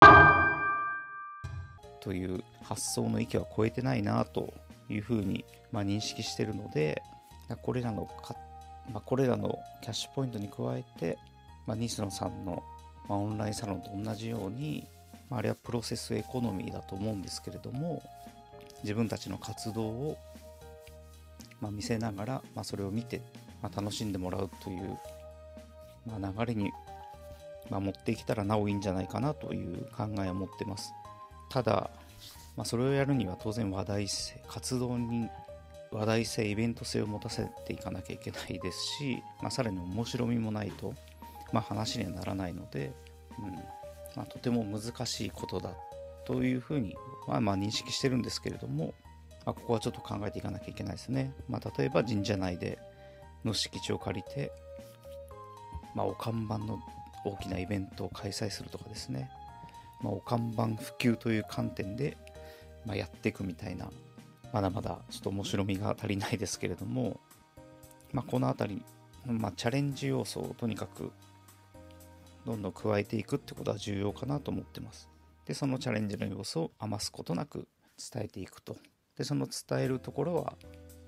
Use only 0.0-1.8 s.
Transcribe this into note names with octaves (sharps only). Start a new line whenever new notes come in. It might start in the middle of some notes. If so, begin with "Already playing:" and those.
D6 G6